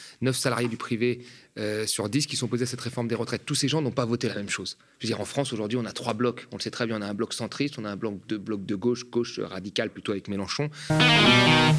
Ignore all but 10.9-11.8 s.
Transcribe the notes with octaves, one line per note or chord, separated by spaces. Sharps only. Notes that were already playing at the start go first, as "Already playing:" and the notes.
Already playing: D#3
B3
A#3
A#2 G#3
B2 G3
D#3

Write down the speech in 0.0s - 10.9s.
9 salariés du privé euh, sur 10 qui sont opposés à cette réforme des retraites. Tous ces gens n'ont pas voté la même chose. Je veux dire, en France, aujourd'hui, on a trois blocs. On le sait très bien, on a un bloc centriste, on a un bloc de, bloc de gauche, gauche radical plutôt avec Mélenchon,